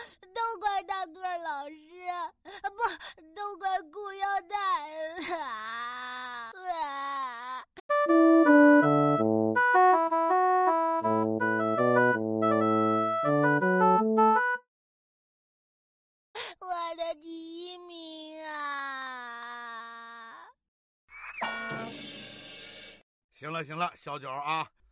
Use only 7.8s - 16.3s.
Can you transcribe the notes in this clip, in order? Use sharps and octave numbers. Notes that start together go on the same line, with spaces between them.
D5
E4 D5
D4 B4
D3 E5
A2
B4
F#4
E4
E4
F#4
E4
A2 E4
A2 B4
E5
B2 D5
B4
A2
E5
D5
E5
D3 D5
B4
F#3 B4
A4
A3
A4
B4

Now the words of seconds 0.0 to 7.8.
都怪